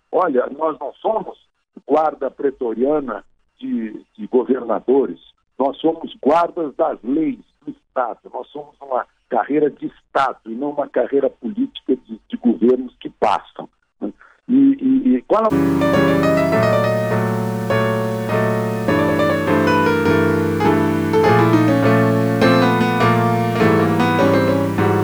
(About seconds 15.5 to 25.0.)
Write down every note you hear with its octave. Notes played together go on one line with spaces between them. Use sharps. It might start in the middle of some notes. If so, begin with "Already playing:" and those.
Already playing: F#2 C#3 E3 G3
D5
F#2 C#3 E3 G3 C#5
D5
D#5
E5
A#2 F#3 A3 E5
D#5
D5
D#5
A#2 F#3 A3
A#2 F#3 A3 C#5
A#2 F#3 A3 D#5
G2 E3 A3 C#5
D5
C#5
D5
C#5
G2 E3 A3 C5
B4
A#4
G2 E3 A3 A#4
G#4
G2 E3 A3 A4
A4
A#2 F3 A3 G#4
E4
D#4
C#4
A#2 F3 A3
A#2 F3 A3 C4
B3
B3
A#2 F3 A3 A#3
A#3
G#2 E3 G3 A3
A#3
B3
G#2 E3 G3 C#4
C4
C#4
G#2 E3 G3 F#4